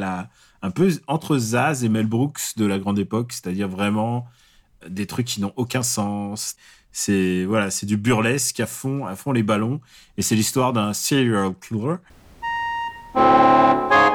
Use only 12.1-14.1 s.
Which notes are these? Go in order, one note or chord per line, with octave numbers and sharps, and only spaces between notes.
A#5
D2 A2 C4
G#2 C#3 G#4 C#5 G#5 C6